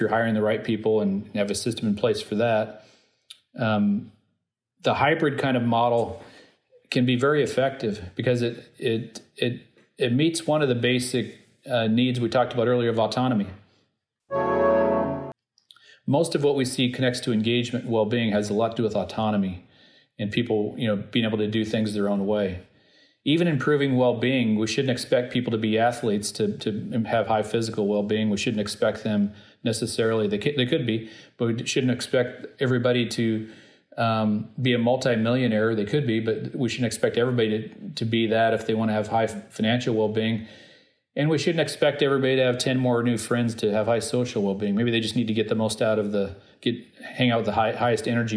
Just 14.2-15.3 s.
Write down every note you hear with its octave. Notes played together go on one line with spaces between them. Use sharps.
E2 C#3 F#3 A3 C#5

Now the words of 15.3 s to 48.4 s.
Most of what we see connects to engagement and well-being has a lot to do with autonomy and people, you know, being able to do things their own way. Even improving well-being, we shouldn't expect people to be athletes to, to have high physical well-being. We shouldn't expect them necessarily. They, they could be, but we shouldn't expect everybody to um, be a multimillionaire. They could be, but we shouldn't expect everybody to, to be that if they want to have high financial well-being and we shouldn't expect everybody to have 10 more new friends to have high social well-being. Maybe they just need to get the most out of the get hang out with the high, highest energy